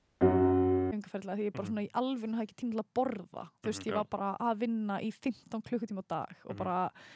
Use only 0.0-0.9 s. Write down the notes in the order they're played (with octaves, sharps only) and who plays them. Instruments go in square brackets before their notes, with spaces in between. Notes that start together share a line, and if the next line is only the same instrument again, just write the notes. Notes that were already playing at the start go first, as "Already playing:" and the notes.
[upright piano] F#2 F#3 F#4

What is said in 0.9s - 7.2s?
æfingarferðilega því ég bara svona í alvun hafði ekki tíma til að borða þú veist, Mhm, ég já. var bara að vinna í 15 klukkutíma á dag og Mhm. bara,